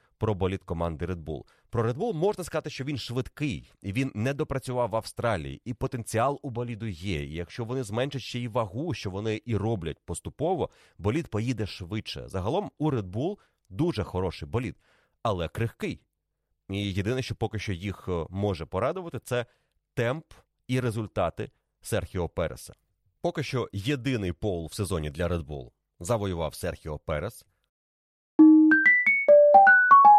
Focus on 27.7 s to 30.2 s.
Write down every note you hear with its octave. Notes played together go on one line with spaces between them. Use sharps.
D#4
G6
B6
C#7
D5
G5
F#6
C#6
G#5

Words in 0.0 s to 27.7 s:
про болід команди Red Bull. Про Red Bull можна сказати, що він швидкий, і він не допрацював в Австралії, і потенціал у боліду є. І якщо вони зменшать ще й вагу, що вони і роблять поступово, болід поїде швидше. Загалом у Red Bull дуже хороший болід, але крихкий. І єдине, що поки що їх е, може порадувати, це темп і результати Серхіо Переса. Поки що єдиний пол в сезоні для Red Bull завоював Серхіо Перес.